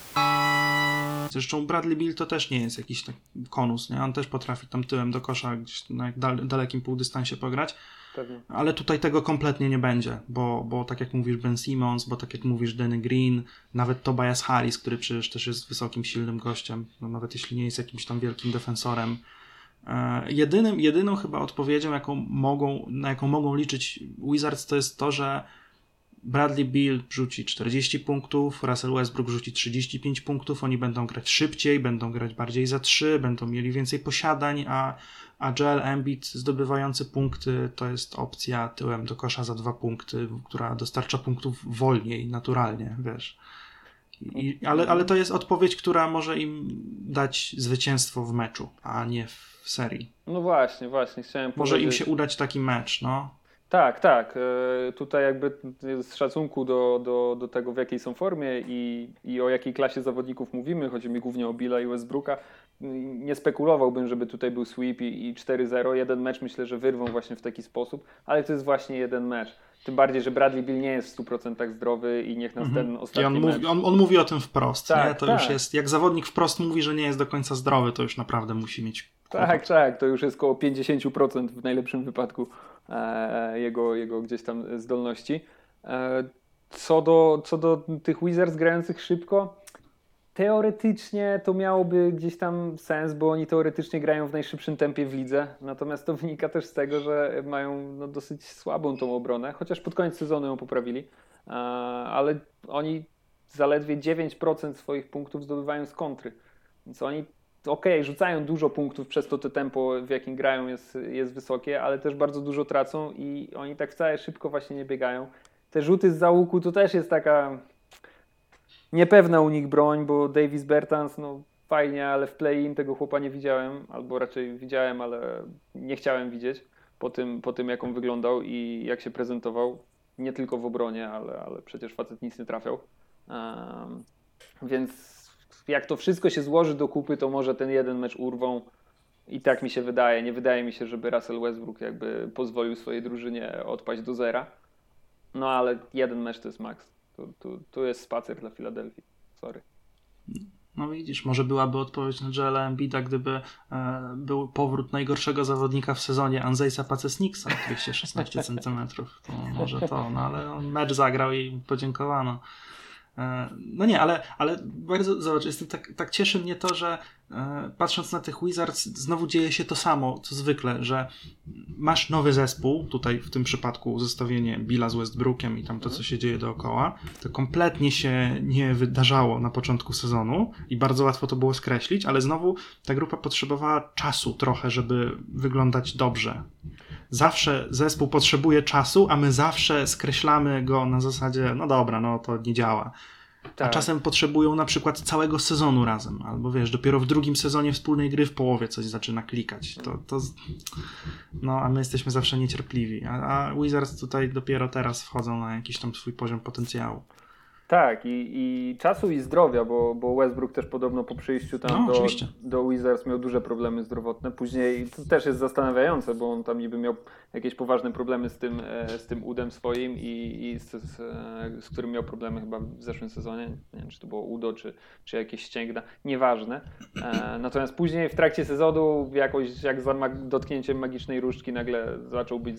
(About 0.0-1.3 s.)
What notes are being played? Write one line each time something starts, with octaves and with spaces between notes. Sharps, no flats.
D3 G#5 B5 C#6 E6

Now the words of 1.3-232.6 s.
Zresztą Bradley Bill to też nie jest jakiś tak konus, nie? On też potrafi tam tyłem do kosza gdzieś na dalekim półdystansie pograć. Pewnie. Ale tutaj tego kompletnie nie będzie, bo, bo tak jak mówisz Ben Simmons, bo tak jak mówisz Danny Green, nawet Tobias Harris, który przecież też jest wysokim, silnym gościem, no nawet jeśli nie jest jakimś tam wielkim defensorem. E, jedynym, jedyną chyba odpowiedzią, jaką mogą, na jaką mogą liczyć Wizards, to jest to, że Bradley Bill rzuci 40 punktów, Russell Westbrook rzuci 35 punktów, oni będą grać szybciej, będą grać bardziej za 3, będą mieli więcej posiadań, a, a Joel Embiid zdobywający punkty to jest opcja tyłem do kosza za dwa punkty, która dostarcza punktów wolniej, naturalnie, wiesz. I, ale, ale to jest odpowiedź, która może im dać zwycięstwo w meczu, a nie w serii. No właśnie, właśnie, chciałem Może powiedzieć... im się udać taki mecz, no. Tak, tak. E, tutaj jakby z szacunku do, do, do tego, w jakiej są formie i, i o jakiej klasie zawodników mówimy, chodzi mi głównie o Billa i Westbrooka, nie spekulowałbym, żeby tutaj był sweep i, i 4-0. Jeden mecz myślę, że wyrwą właśnie w taki sposób, ale to jest właśnie jeden mecz. Tym bardziej, że Bradley Bill nie jest w 100% zdrowy i niech nas mhm. ten ostatni I on, mecz... mówi, on, on, mówi o tym wprost. Tak, nie? To tak. już jest, jak zawodnik wprost mówi, że nie jest do końca zdrowy, to już naprawdę musi mieć kłopot. Tak, tak, to już jest około 50% w najlepszym wypadku jego, jego gdzieś tam zdolności. E, co, do, co do tych Wizards grających szybko, teoretycznie to miałoby gdzieś tam sens, bo oni teoretycznie grają w najszybszym tempie w lidze, natomiast to wynika też z tego, że mają no, dosyć słabą tą obronę, chociaż pod koniec sezonu ją poprawili, ale oni zaledwie 9% swoich punktów zdobywają z kontry, więc oni okay, rzucają dużo punktów, przez to to tempo, w jakim grają jest, jest wysokie, ale też bardzo dużo tracą i oni tak wcale szybko właśnie nie biegają. Te rzuty z załuku to też jest taka niepewna u nich broń, bo Davis Bertans, no fajnie, ale w play-in tego chłopa nie widziałem, albo raczej widziałem, ale nie chciałem widzieć po tym, po tym jak on wyglądał i jak się prezentował. Nie tylko w obronie, ale, ale przecież facet nic nie trafiał. Um, więc jak to wszystko się złoży do kupy, to może ten jeden mecz urwą. I tak mi się wydaje. Nie wydaje mi się, żeby Russell Westbrook jakby pozwolił swojej drużynie odpaść do zera. No ale jeden mecz to jest maks. Tu, tu, tu jest spacer dla Filadelfii. Sorry. No widzisz, może byłaby odpowiedź na Joela Embida, gdyby e, był powrót najgorszego zawodnika w sezonie Anzejsa Pacesniksa, 216 cm. To może to, no ale on mecz zagrał i podziękowano. E, no nie, ale, ale bardzo, zobacz, jestem tak, tak cieszy mnie to, że e, patrząc na tych Wizards, znowu dzieje się to samo, co zwykle, że masz nowy zespół, tutaj w tym przypadku zestawienie Billa z Westbrookiem i tam to, co się dzieje dookoła, to kompletnie się nie wydarzało na początku sezonu i bardzo łatwo to było skreślić, ale znowu ta grupa potrzebowała czasu trochę, żeby wyglądać dobrze. Zawsze zespół potrzebuje czasu, a my zawsze skreślamy go na zasadzie, no dobra, no to nie działa. Tak. A czasem potrzebują na przykład całego sezonu razem, albo wiesz, dopiero w drugim sezonie wspólnej gry w połowie coś zaczyna klikać. To, to no, a my jesteśmy zawsze niecierpliwi. A, a Wizards tutaj dopiero teraz wchodzą na jakiś tam swój poziom potencjału. Tak, i, i czasu i zdrowia, bo, bo Westbrook też podobno po przyjściu tam no, do, do Wizards miał duże problemy zdrowotne. Później to też jest zastanawiające, bo on tam niby miał jakieś poważne problemy z tym, e, z tym udem swoim i, i z, z, e, z, którym miał problemy chyba w zeszłym sezonie. Nie wiem, czy to było udo, czy, czy jakieś ścięgna. Nieważne. E, natomiast później w trakcie sezonu jakoś jak za dotknięciem magicznej różdżki nagle zaczął być